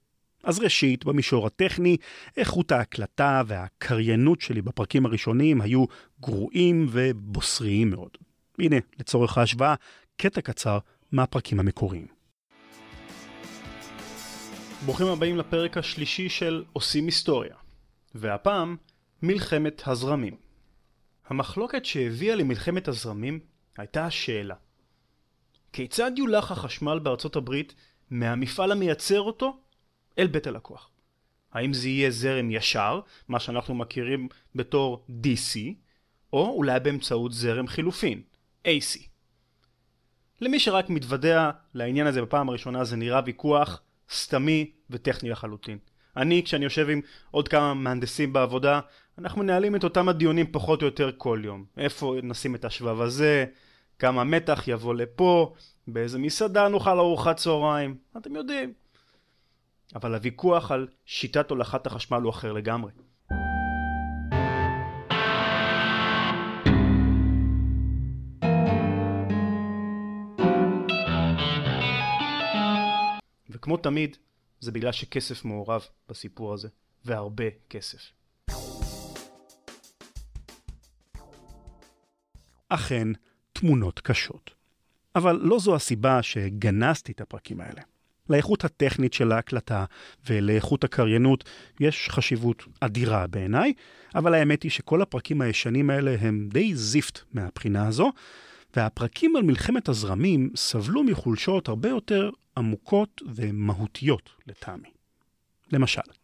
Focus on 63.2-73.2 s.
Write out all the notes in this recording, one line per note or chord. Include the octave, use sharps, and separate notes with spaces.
D2 G3 A#3 G5
F2 C3 A5
F3 A3
C2 G#2 C3
E3 A#3 G#5
G2 A3
G#3
F3 G3 B3 D4 E4 F#4
E5
E2
D3
C2
B3
G#5
D4
E5
G#3
G#5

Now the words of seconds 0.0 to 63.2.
אז ראשית, במישור הטכני, איכות ההקלטה והקריינות שלי בפרקים הראשונים היו גרועים ובוסריים מאוד. הנה, לצורך ההשוואה, קטע קצר מהפרקים המקוריים. ברוכים הבאים לפרק השלישי של עושים היסטוריה, והפעם מלחמת הזרמים. המחלוקת שהביאה למלחמת הזרמים הייתה השאלה כיצד יולח החשמל בארצות הברית מהמפעל המייצר אותו אל בית הלקוח? האם זה יהיה זרם ישר, מה שאנחנו מכירים בתור DC, או אולי באמצעות זרם חילופין, AC. למי שרק מתוודע לעניין הזה בפעם הראשונה זה נראה ויכוח סתמי וטכני לחלוטין. אני, כשאני יושב עם עוד כמה מהנדסים בעבודה, אנחנו מנהלים את אותם הדיונים פחות או יותר כל יום. איפה נשים את השבב הזה, כמה מתח יבוא לפה, באיזה מסעדה נאכל ארוחת צהריים, אתם יודעים. אבל הוויכוח על שיטת הולכת החשמל הוא אחר לגמרי.